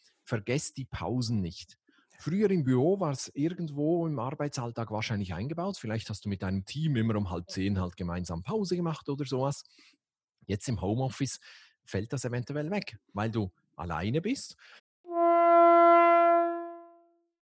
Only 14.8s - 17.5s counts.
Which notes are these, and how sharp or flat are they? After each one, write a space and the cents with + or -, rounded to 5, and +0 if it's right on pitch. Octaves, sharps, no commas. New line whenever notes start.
F4 -45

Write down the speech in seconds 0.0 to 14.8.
vergesst die Pausen nicht. Früher im Büro war es irgendwo im Arbeitsalltag wahrscheinlich eingebaut. Vielleicht hast du mit deinem Team immer um halb zehn halt gemeinsam Pause gemacht oder sowas. Jetzt im Homeoffice fällt das eventuell weg, weil du alleine bist